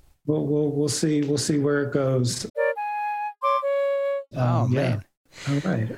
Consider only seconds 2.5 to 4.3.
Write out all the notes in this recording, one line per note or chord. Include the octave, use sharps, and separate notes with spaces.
A#4 C#5 D5
G#5
C#5 C6 D6
C#5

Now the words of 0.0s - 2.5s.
we'll we'll we'll see we'll see where it goes.